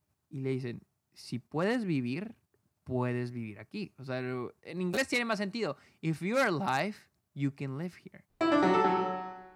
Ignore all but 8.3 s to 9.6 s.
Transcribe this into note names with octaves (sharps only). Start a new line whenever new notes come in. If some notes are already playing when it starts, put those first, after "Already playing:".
E4
D4
F#3
A4
F#3